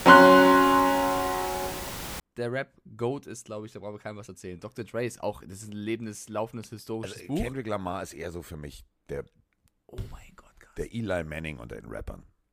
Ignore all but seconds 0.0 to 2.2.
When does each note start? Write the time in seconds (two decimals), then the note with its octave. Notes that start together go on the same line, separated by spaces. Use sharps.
0.06 F#3 C#4 C6 F#6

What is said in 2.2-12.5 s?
der Rap-Goat ist, glaube ich, da brauchen wir keinem was erzählen. Dr. Dre ist auch, das ist ein lebendes, laufendes, historisches Also, Buch. Kendrick Lamar ist eher so für mich der, oh mein Gott. Der Eli Manning unter den Rappern.